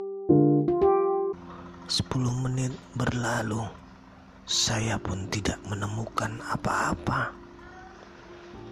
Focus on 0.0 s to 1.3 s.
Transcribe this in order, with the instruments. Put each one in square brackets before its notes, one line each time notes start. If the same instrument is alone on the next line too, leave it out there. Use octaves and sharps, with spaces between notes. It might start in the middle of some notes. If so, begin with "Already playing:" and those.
Already playing: [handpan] G4
[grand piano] D3 G#3 D4 F4 A#4
[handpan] F4
G4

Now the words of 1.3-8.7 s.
sepuluh menit berlalu, saya pun tidak menemukan apa-apa.